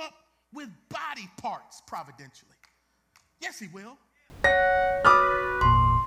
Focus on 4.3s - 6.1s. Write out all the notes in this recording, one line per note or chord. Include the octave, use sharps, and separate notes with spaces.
C#5 F#5 A#6
F#4 B4 B5 D6 D#6 F6 F#6 A6
G#1 E2 A#2 C6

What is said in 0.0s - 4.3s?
up with body parts providentially. Yes, He will.